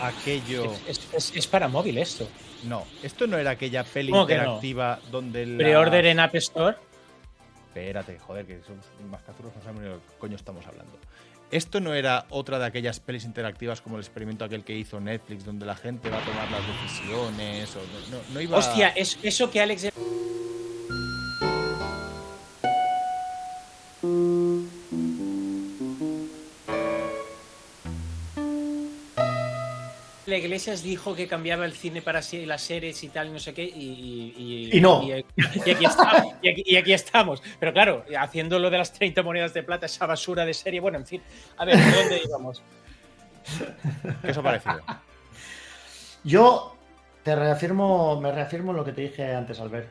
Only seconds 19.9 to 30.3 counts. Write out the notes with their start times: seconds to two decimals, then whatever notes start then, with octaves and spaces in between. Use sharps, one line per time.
19.96 A#2 F#3
20.90 B1 F6
21.41 A#1 D#3 D#4 F#4 G#4 A4 B4 C5
21.80 D#2 G3 C#4 E4 B4
22.64 F#5
24.03 F3
24.91 E2
25.19 G2
25.80 C3
26.00 D#3
26.68 D#2 A2 C#5 D5
27.85 E2
28.37 D4
29.17 B2 D#5 E5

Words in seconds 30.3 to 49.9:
la Iglesias dijo que cambiaba el cine para las series y tal, y no sé qué, y, y- Y no. Y, y aquí está- y aquí- y aquí estamos. Pero claro, haciendo lo de las 30 monedas de plata, esa basura de serie. Bueno, en fin. A ver, ¿de dónde íbamos? ¿Qué os ha parecido? Yo te reafirmo, me reafirmo en lo que te dije antes, Albert,